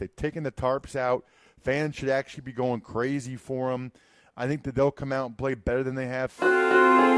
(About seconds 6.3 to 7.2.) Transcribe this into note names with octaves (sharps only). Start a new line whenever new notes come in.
C4 F4 F#4 A4 C5
F#4
G#4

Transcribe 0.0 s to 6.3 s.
They've taken the tarps out. Fans should actually be going crazy for them. I think that they'll come out and play better than they have.